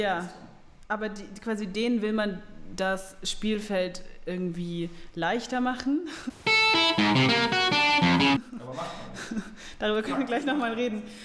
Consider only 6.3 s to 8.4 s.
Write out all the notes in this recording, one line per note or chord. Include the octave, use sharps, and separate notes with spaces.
A4
E4
G#2
C3
A#3
F#4
D4
F2
C#3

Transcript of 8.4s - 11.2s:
Aber macht man. Darüber können wir gleich nochmal reden.